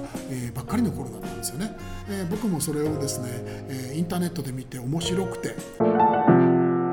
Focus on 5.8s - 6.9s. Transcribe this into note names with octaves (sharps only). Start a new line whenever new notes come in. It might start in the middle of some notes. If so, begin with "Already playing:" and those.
Already playing: A#1 A#2 A3
F#5
A5
F#5
C3 F3 F#5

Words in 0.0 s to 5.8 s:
えー、ばっかりの頃だったんですよね、えー、僕もそれをですね、えー、インターネットで見て面白くて